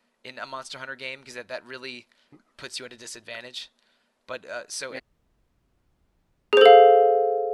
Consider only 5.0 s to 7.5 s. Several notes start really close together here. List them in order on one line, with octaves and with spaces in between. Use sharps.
G#4 C5 A4 F5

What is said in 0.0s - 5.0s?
in a Monster Hunter game because that, that really puts you at a disadvantage. But uh, so Yeah.